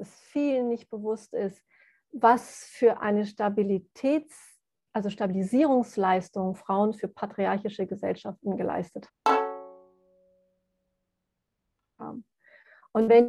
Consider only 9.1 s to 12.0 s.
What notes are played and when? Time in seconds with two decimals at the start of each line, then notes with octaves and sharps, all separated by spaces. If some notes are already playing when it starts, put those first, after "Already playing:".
9.26 F#3 C#4 A4